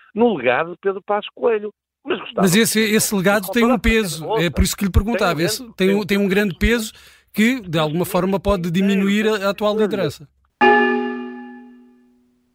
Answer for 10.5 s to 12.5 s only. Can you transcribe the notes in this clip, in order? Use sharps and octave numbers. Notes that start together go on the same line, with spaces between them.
B3 F#4 G#4